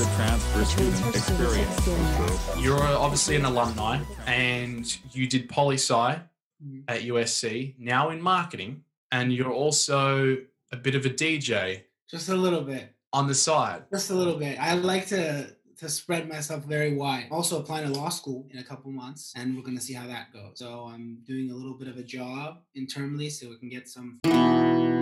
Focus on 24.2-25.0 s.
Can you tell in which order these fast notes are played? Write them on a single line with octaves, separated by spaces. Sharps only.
E3 D#4 B3 B2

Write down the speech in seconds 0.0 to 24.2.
The transfer student experience. experience. You're obviously an alumni and you did poli sci Mhm. at USC, now in marketing, and you're also a bit of a DJ Just a little bit. on the side. Just a little bit. I like to to spread myself very wide. Also applying to law school in a couple months, and we're gonna see how that goes. So I'm doing a little bit of a job internally so we can get some